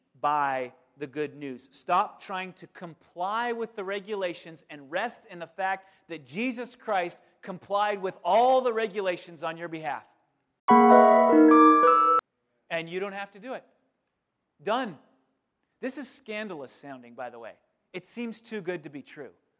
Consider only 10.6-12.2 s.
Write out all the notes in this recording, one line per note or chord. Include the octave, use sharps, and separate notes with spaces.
A#3 G#4 F#5 B5 C#6
B4 D#5 E5 F#5 B5
D#4 A#4
D6 G#6
B4 E6